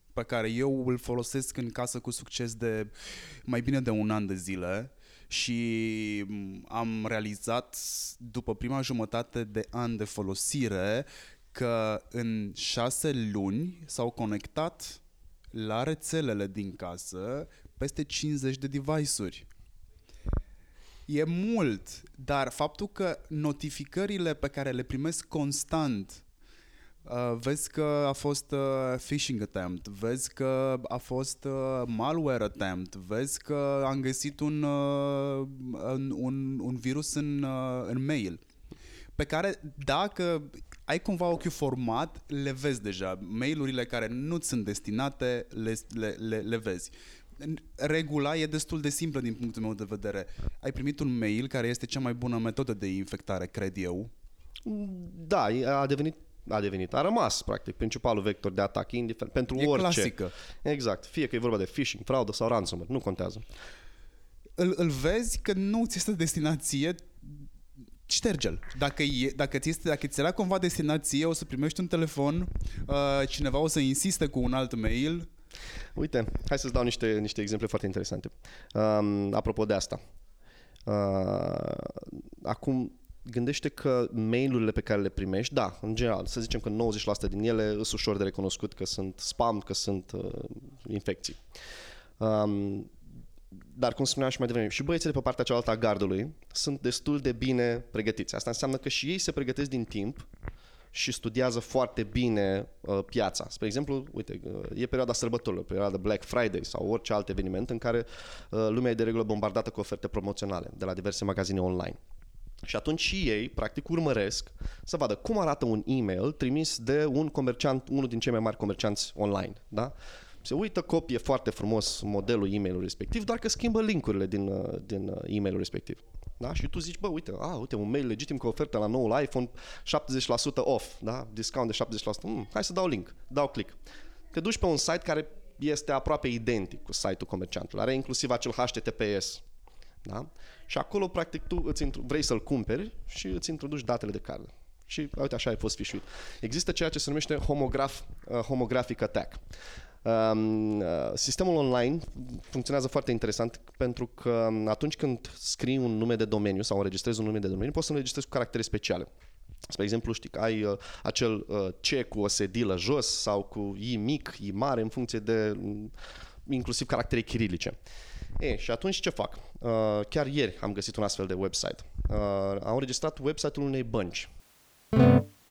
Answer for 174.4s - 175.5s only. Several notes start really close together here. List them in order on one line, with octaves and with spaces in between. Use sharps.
A3 C3 B3 G2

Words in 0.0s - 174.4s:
pe care eu îl folosesc în casă cu succes de mai bine de un an de zile și am realizat după prima jumătate de an de folosire că în șase luni s-au conectat la rețelele din casă peste 50 de device-uri. E mult, dar faptul că notificările pe care le primesc constant Uh, vezi că a fost uh, phishing attempt, vezi că a fost uh, malware attempt, vezi că am găsit un, uh, un, un, un virus în, uh, în mail pe care dacă ai cumva ochiul format, le vezi deja. Mailurile care nu sunt destinate, le, le, le, le vezi. Regula e destul de simplă din punctul meu de vedere. Ai primit un mail care este cea mai bună metodă de infectare, cred eu. Da, a devenit a devenit, a rămas practic principalul vector de atac indiferent pentru E orice. clasică. Exact, fie că e vorba de phishing, fraudă sau ransomware, nu contează. Îl, îl vezi că nu ți este destinație, șterge-l. Dacă, e, dacă, ți este, dacă ți era cumva destinație, o să primești un telefon, uh, cineva o să insiste cu un alt mail. Uite, hai să-ți dau niște, niște exemple foarte interesante. Um, apropo de asta. Uh, acum, gândește că mail-urile pe care le primești, da, în general, să zicem că 90% din ele sunt ușor de recunoscut că sunt spam, că sunt uh, infecții. Um, dar, cum spuneam și mai devreme, și băieții de pe partea cealaltă a gardului sunt destul de bine pregătiți. Asta înseamnă că și ei se pregătesc din timp și studiază foarte bine uh, piața. Spre exemplu, uite, uh, e perioada sărbătorilor, perioada Black Friday sau orice alt eveniment în care uh, lumea e de regulă bombardată cu oferte promoționale de la diverse magazine online. Și atunci și ei, practic, urmăresc să vadă cum arată un e-mail trimis de un comerciant, unul din cei mai mari comercianți online. Da? Se uită, copie foarte frumos modelul e-mailului respectiv, doar că schimbă linkurile din, uh, din uh, e-mailul respectiv. Da? Și tu zici, bă, uite, a, uite, un mail legitim cu ofertă la noul iPhone 70% off, da? discount de 70%. Mm, hai să dau link, dau click. Te duci pe un site care este aproape identic cu site-ul comerciantului. Are inclusiv acel HTTPS. Da? Și acolo, practic, tu îți intru- vrei să-l cumperi și îți introduci datele de card. Și uite, așa ai fost fișuit. Există ceea ce se numește homograph, uh, homographic attack. Um, uh, sistemul online funcționează foarte interesant pentru că um, atunci când scrii un nume de domeniu sau înregistrezi un nume de domeniu, poți să înregistrezi cu caractere speciale. Spre exemplu, știi că ai uh, acel uh, C cu o sedilă jos sau cu I mic, I mare, în funcție de um, inclusiv caractere chirilice. E, și atunci ce fac? Uh, chiar ieri am găsit un astfel de website. Uh, am înregistrat website-ul unei bănci.